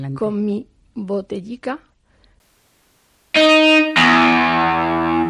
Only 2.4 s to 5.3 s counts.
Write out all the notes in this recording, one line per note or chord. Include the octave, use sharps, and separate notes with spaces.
D#4
E2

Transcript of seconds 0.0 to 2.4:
con mi botellica,